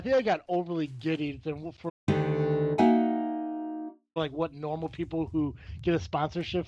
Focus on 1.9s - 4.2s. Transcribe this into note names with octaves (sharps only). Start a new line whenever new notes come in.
D2 D3 D#3 A3 G4
A#3 D#4 F#4 E5 F#5 G#5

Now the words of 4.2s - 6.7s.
like what normal people who get a sponsorship